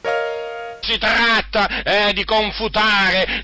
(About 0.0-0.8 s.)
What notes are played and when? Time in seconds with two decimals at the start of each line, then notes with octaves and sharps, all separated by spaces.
0.04 A#4 C#5 D#5 F5 F6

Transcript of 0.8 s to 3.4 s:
si tratta eh, di confutare,